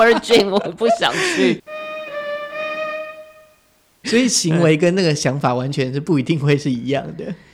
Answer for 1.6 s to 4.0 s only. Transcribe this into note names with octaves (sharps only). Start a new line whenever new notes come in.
D#5
D5
D#5